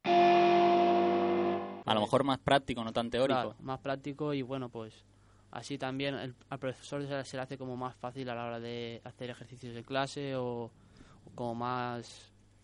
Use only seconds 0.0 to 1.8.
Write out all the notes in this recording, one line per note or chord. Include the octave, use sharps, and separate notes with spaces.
G2 F4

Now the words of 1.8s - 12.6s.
A lo pues, mejor más práctico, no tan teórico. claro, más práctico y bueno, pues así también el, al profesor se, le- se le hace como más fácil a la hora de hacer ejercicios de clase o, o como más